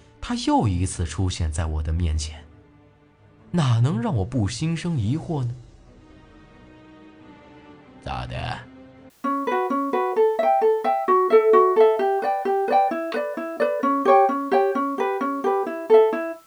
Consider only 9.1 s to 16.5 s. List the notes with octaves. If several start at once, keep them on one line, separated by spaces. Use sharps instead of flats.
C#4
F#4 B4
C#4
F#4 B4
A4
E5 G5
A4
E5 G5
F#4
A4 E5
F#4
A4 E5
G4
B4 D5 G5
G4
B4 D5 G5
E4
B4 D5
E4
B4 D5
C#4
G4 C#5 G5
C#4
G4 C#5 G5
C#4
G4 B4
C#4
G4 B4
E4
A4 E5
E4